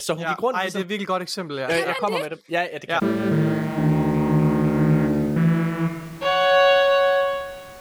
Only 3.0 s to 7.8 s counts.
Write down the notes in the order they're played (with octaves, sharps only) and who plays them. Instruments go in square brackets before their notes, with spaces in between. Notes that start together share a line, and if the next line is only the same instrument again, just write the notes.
[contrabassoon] A2 [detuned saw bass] G3
[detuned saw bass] D#3
[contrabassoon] D2
[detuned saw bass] E3
[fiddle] C#5 F#5